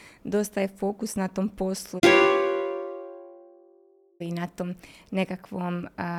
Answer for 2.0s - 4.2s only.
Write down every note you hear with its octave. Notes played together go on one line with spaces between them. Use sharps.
F4 G4 B4 C#5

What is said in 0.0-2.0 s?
dosta je fokus na tom poslu